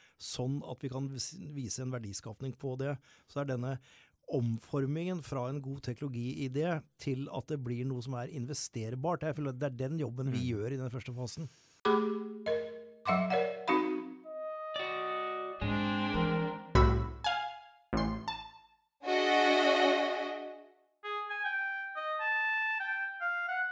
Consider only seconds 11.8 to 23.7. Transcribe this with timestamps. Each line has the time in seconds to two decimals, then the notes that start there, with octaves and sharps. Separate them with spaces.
11.85 A3 G4 G#4 B5 D6
12.46 A#4 D#5
13.05 F#3 E5 F#5 C6 D6
13.30 A#4 C#5 D5 F5 F#5
13.68 C4 D#4 F#4 F5 B5
14.27 D#5
14.76 F#4 D5
15.61 G#2 G#3 C4 D4
16.14 E3 A#4
16.75 C2 A2 F#4 B5 E6
17.24 F5 G#5
17.93 A1 C6
18.28 A5
19.03 D4 F#4 G#4 D#5 E5
21.04 G#4
21.30 G#5
21.45 G5
21.96 D#5
22.20 A5
22.80 G5
23.21 F5
23.49 F#5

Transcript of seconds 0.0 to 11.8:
sånn at vi kan vise en verdiskapning på det. Så er denne omformingen fra en god teknologiidé til at det blir noe som er investerbart. Jeg føler at Det er den jobben vi mm. gjør i den første fasen.